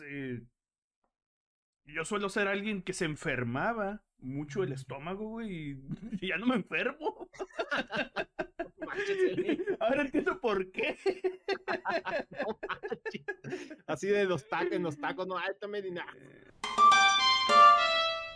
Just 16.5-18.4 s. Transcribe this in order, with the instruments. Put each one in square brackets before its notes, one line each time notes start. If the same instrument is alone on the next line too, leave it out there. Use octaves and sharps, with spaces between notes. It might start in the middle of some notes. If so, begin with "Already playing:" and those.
[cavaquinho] C6
D6
[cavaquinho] G5 [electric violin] D6
[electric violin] C6
[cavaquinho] D5 [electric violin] F5
[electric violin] E5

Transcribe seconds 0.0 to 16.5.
eh, yo suelo ser alguien que se enfermaba mucho el estómago, güey. Y, ya no me enfermo. Ahora entiendo por qué. No. Así de los tacos, en los tacos, no, ay, dinero.